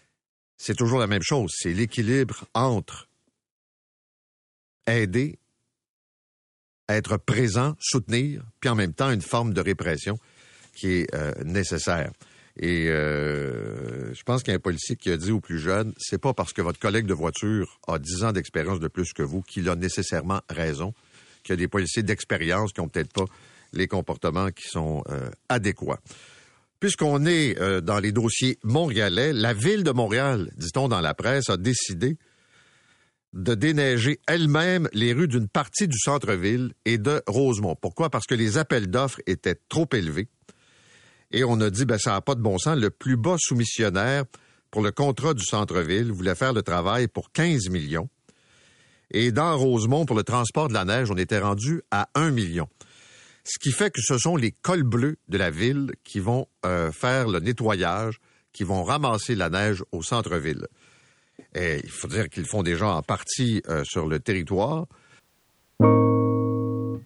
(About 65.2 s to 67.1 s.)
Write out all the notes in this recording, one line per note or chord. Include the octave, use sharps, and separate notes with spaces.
A2 C4 D#4 A#4 C#6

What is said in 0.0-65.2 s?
C'est toujours la même chose, c'est l'équilibre entre aider être présent, soutenir, puis en même temps une forme de répression qui est euh, nécessaire. Et euh, je pense qu'il y a un policier qui a dit aux plus jeunes, c'est pas parce que votre collègue de voiture a 10 ans d'expérience de plus que vous qu'il a nécessairement raison, qu'il y a des policiers d'expérience qui ont peut-être pas les comportements qui sont euh, adéquats. Puisqu'on est dans les dossiers montréalais, la ville de Montréal, dit-on dans la presse, a décidé de déneiger elle-même les rues d'une partie du centre-ville et de Rosemont. Pourquoi? Parce que les appels d'offres étaient trop élevés. Et on a dit, ben, ça n'a pas de bon sens. Le plus bas soumissionnaire pour le contrat du centre-ville voulait faire le travail pour 15 millions. Et dans Rosemont, pour le transport de la neige, on était rendu à 1 million. Ce qui fait que ce sont les cols bleus de la ville qui vont euh, faire le nettoyage, qui vont ramasser la neige au centre-ville. Et il faut dire qu'ils font déjà en partie euh, sur le territoire,